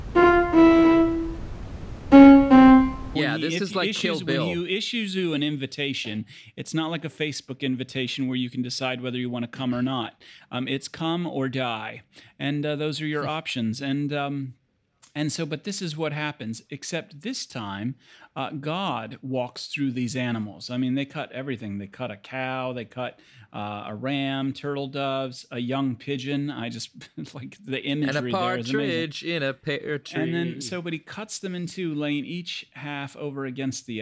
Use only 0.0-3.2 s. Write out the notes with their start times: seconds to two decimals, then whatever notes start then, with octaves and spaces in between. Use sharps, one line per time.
0.16 F4
0.55 E4
2.12 C#4
2.51 C4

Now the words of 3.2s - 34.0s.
When Yeah, he, this is like issues, Kill Bill. When you issues you an invitation, it's not like a Facebook invitation where you can decide whether you want to come or not. Um, it's come or die, and uh, those are your options. And um, and so, but this is what happens, except this time, uh, God walks through these animals. I mean, they cut everything. They cut a cow, they cut uh, a ram, turtle doves, a young pigeon. I just like the imagery a there is amazing. And a partridge in a pear tree. And then, so, but he cuts them in two, laying each half over against the